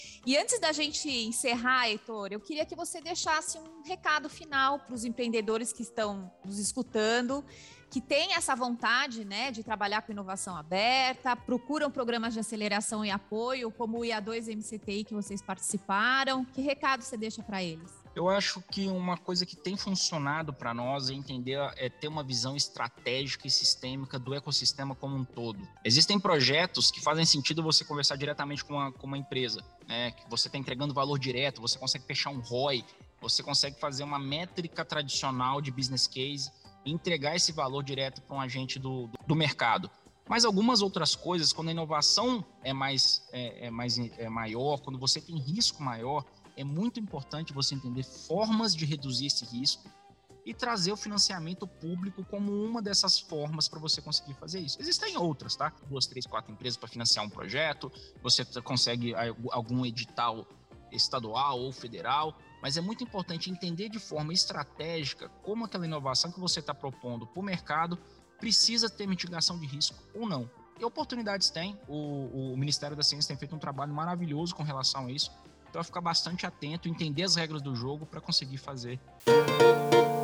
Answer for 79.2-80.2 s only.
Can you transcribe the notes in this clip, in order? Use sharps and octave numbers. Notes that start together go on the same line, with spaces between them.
F2 D3 A#3 A#4 D5
C5
F4 A#4
F4 A#4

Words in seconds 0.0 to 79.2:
E antes da gente encerrar, Heitor, eu queria que você deixasse um recado final para os empreendedores que estão nos escutando que têm essa vontade né, de trabalhar com inovação aberta, procuram programas de aceleração e apoio, como o IA2 MCTI que vocês participaram. Que recado você deixa para eles? Eu acho que uma coisa que tem funcionado para nós é entender, é ter uma visão estratégica e sistêmica do ecossistema como um todo. Existem projetos que fazem sentido você conversar diretamente com uma, com uma empresa, né? Que você está entregando valor direto, você consegue fechar um ROI, você consegue fazer uma métrica tradicional de business case e entregar esse valor direto para um agente do, do mercado. Mas algumas outras coisas, quando a inovação é mais, é, é mais é maior, quando você tem risco maior, é muito importante você entender formas de reduzir esse risco e trazer o financiamento público como uma dessas formas para você conseguir fazer isso. Existem outras, tá? Duas, três, quatro empresas para financiar um projeto, você consegue algum edital estadual ou federal, mas é muito importante entender de forma estratégica como aquela inovação que você está propondo para o mercado precisa ter mitigação de risco ou não. E oportunidades tem, o, o Ministério da Ciência tem feito um trabalho maravilhoso com relação a isso. Então, ficar bastante atento, entender as regras do jogo para conseguir fazer